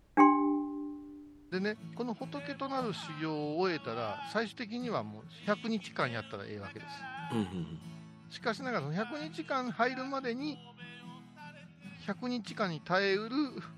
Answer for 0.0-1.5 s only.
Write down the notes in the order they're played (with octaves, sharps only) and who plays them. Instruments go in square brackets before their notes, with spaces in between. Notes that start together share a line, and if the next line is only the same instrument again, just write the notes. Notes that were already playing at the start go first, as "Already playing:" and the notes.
[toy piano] D4 G4 G5 C6